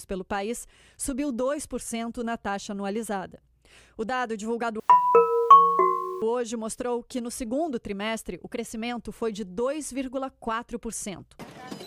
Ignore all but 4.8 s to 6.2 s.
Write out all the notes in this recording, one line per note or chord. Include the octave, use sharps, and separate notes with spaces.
B5
A#4
C#6
F#4